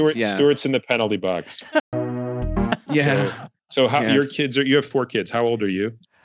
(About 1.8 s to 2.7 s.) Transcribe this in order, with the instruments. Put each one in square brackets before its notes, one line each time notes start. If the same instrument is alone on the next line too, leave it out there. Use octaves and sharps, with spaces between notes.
[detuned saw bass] B2 [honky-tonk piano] D#4
[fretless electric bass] E1
[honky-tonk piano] A#2 [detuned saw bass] G3